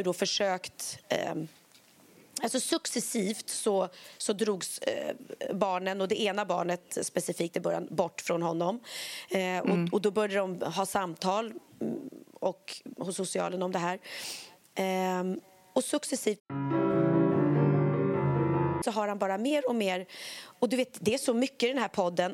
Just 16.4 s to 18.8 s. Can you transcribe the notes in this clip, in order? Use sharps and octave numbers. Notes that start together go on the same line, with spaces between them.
C#3
G3 C#4 E4
C#3 E3
G3 C#4 E4
A#2 D3
G3 A#3 C#4
A#2
G3 A#3 C#4
F2 C#3
E3 A#3
F2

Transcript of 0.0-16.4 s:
ju då försökt eh, Alltså successivt så, så drogs eh, barnen, och det ena barnet specifikt i början, bort från honom. Eh, mm. och, och, då började de ha samtal mm, och, hos socialen om det här. Eh, och successivt